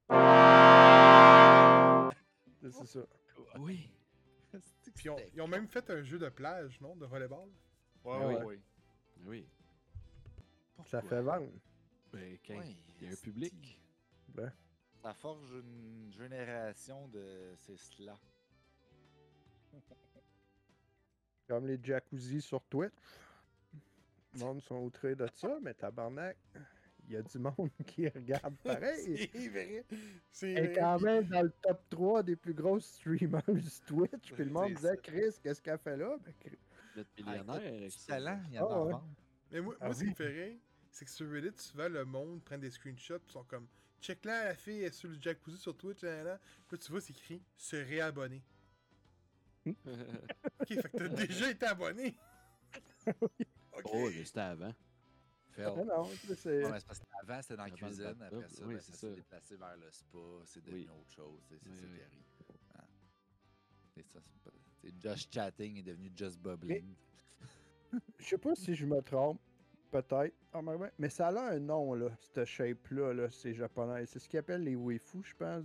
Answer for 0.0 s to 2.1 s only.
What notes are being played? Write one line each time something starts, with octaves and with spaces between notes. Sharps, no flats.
C3 F3 G3 A#3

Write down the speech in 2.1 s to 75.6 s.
c'est- c'est ça. Oui. Puis ils ont, c'était ils ont même fait un jeu de plage, non, de volleyball? Ouais, Ah ouais, ouais. ouais. Oui. Ça fait vendre. Ben, quand Ouais, il y a un public. Ben, Ça forge une génération de ces cela. comme les jacuzzi sur Twitch. Le monde sont outrés de ça, mais tabarnak, il y a du monde qui regarde pareil. C'est vrai. C'est Elle est quand même dans le top 3 des plus grosses streamers Twitch. Puis le monde disait, ça. Chris, qu'est-ce qu'elle fait là? Ben, Chris- Ah, millionnaire talent, il y a Ah, ouais. Mais moi, Ah moi ce qui me fait rire, c'est que sur Reddit, souvent, le monde prend des screenshots, ils sont comme check là, la fille est sur le jacuzzi sur Twitch, là, là. Puis tu vois, c'est écrit se réabonner. Ok, fait que t'as déjà été abonné. oh, c'était avant. Phil. Ah non, c'est. Ouais, parce qu'avant, c'était dans la Avant cuisine. Après ça, oui, ben, c'est ça s'est déplacé vers le spa. C'est devenu Oui. autre chose. C'est Oui, arrive. Ah. C'est ça. Just Chatting est devenu Just Bubbling. Je sais pas si je me trompe. Peut-être. Ah, mais, ouais. mais ça a un nom, là, cette shape-là. Là, c'est japonais. C'est ce qu'ils appellent les waifu, je pense.